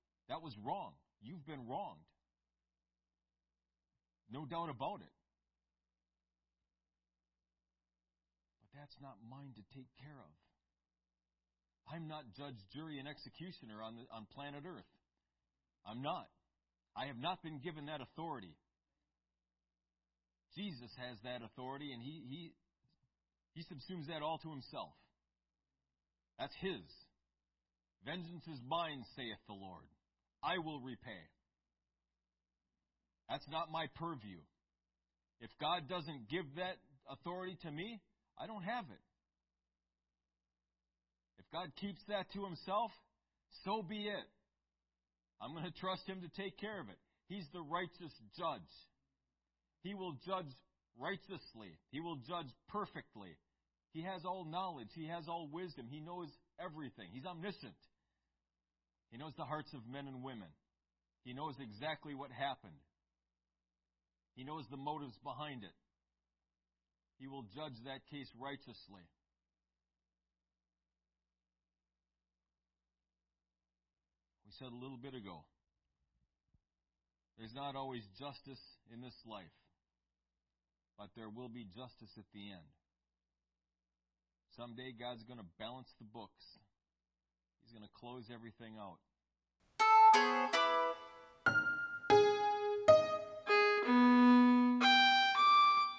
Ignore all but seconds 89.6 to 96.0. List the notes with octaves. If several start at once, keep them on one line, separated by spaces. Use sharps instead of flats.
A4 E6
B3 G#4 C5 C#5
E4 B4 B5 D6
F6
G#4
D#5
G#4
B3
G5
D6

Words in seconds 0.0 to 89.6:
That was wrong. You've been wronged. No doubt about it. But that's not mine to take care of. I'm not judge, jury, and executioner on, the, on planet Earth. I'm not. I have not been given that authority. Jesus has that authority, and he, he, he subsumes that all to himself. That's his. Vengeance is mine, saith the Lord. I will repay. That's not my purview. If God doesn't give that authority to me, I don't have it. If God keeps that to himself, so be it. I'm going to trust him to take care of it. He's the righteous judge. He will judge righteously. He will judge perfectly. He has all knowledge. He has all wisdom. He knows everything. He's omniscient. He knows the hearts of men and women. He knows exactly what happened. He knows the motives behind it. He will judge that case righteously. We said a little bit ago there's not always justice in this life, but there will be justice at the end. Someday God's going to balance the books. He's going to close everything out.